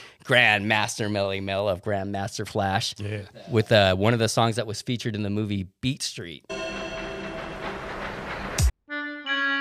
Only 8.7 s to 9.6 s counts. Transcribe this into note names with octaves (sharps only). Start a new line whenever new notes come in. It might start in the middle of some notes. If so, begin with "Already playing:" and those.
D4
C#4 G#6 D7 F#7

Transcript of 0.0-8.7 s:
Grandmaster Melle Mel of Grandmaster Flash, Yeah. with uh, one of the songs that was featured in the movie Beat Street.